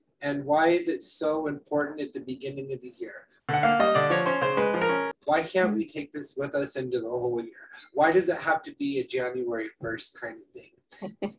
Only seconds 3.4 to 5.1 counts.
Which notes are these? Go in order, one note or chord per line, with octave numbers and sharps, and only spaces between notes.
D3 F#5
A#3 F5
G3 D#5
D3 D5
F3 C#5
C#4 C5
C#3 C5
G#3 B4
F3
A#4
C#4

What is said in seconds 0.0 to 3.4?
and why is it so important at the beginning of the year?